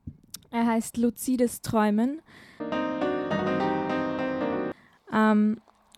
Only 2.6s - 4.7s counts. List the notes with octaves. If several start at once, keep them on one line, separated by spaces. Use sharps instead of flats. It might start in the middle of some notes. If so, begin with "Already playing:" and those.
Already playing: A1 A#3 D4 D#4
C4 D#4
D4 F#4
A1 G2 D#3 D#4
F#4
C4 D#4
D#4 G4
C4 D#4
C4
A#3 D4
F#4